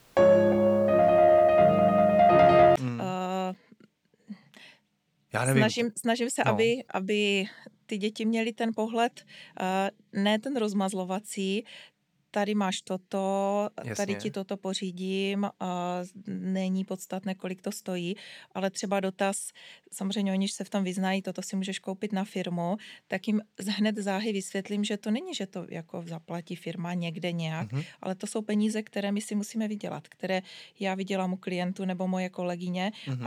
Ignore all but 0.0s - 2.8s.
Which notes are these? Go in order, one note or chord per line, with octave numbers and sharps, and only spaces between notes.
G#2 F3 C#5
C#5
F#2 F3 D#5
F5
D#5
F5
D#5
F5
D#5
G#2 D#3 F#3 F5
D#5
F5
D#5
F5
D#5
F5
F#2 C#3 F3 D#5
F5
D#5
F5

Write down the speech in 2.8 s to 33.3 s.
Mm. Uh, já nevím. Snažím, snažím se, no. aby, aby ty děti měly ten pohled, uh, ne ten rozmazlovací, tady máš toto, Jasně. tady ti toto pořídím, a není podstatné, kolik to stojí, ale třeba dotaz, samozřejmě oni se v tom vyznají, toto si můžeš koupit na firmu, tak jim hned záhy vysvětlím, že to není, že to jako zaplatí firma někde nějak, Mhm. ale to jsou peníze, které my si musíme vydělat, které já vydělám u klientů nebo moje kolegyně Mhm.